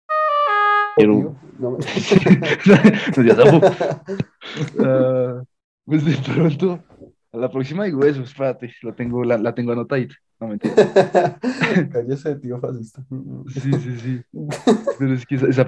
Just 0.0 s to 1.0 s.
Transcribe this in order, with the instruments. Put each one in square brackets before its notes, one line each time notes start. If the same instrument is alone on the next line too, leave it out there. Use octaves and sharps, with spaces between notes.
[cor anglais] D#5
D5
G#4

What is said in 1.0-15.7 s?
Quiero-. No. Ah, pues de pronto, a la próxima digo eso, espérate, lo tengo, la, la tengo anotadita. No, mentira. Cállese, tío fascista. Sí, sí, sí. Pero es que esa, esa